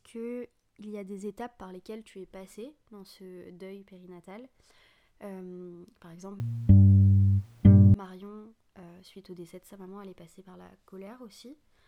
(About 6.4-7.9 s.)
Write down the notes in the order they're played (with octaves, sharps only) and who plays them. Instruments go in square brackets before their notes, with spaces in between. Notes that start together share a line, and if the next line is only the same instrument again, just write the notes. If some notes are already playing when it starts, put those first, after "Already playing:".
Already playing: [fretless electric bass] A#2
G2 G3
G2 A#2 G3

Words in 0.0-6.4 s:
que il y a des étapes par lesquelles tu es passé dans ce deuil périnatal euh, Par exemple,